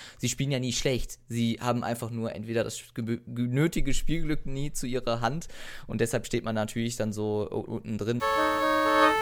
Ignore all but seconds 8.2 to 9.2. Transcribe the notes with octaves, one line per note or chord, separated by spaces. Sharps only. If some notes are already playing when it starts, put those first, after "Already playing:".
Already playing: A4 C#5
D#4
D#4
A4
D#5